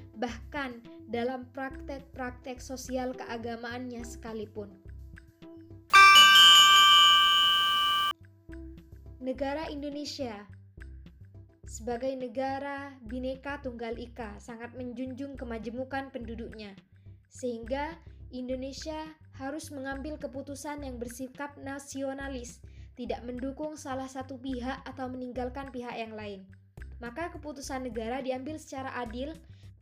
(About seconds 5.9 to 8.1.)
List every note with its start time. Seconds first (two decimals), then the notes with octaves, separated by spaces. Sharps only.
5.94 D6 G6 D7
6.15 F#7
6.35 G7
6.55 F#7
6.76 F#7